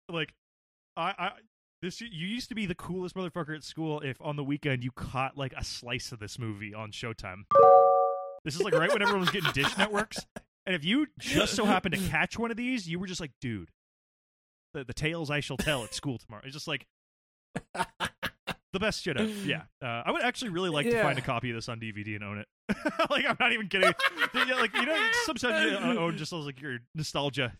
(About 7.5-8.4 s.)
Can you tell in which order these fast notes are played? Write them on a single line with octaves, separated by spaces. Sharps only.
D6 C#5 A#4 F#5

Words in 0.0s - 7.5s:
like, I I. This you used to be the coolest motherfucker at school if on the weekend you caught like a slice of this movie on Showtime.